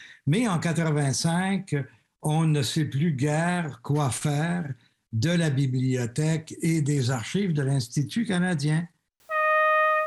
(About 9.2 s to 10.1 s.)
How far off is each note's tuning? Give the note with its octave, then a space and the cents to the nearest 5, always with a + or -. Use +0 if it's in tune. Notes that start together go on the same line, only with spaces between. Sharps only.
D#5 -5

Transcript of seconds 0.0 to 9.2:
mais en 85, on ne sait plus guère quoi faire de la bibliothèque et des archives de l'Institut canadien.